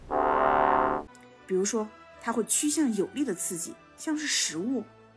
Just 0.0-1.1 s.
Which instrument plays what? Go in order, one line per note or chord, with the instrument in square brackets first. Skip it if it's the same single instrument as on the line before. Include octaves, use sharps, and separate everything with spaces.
[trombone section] D2 C3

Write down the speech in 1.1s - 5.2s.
比如说，它会趋向有利的刺激，像是食物；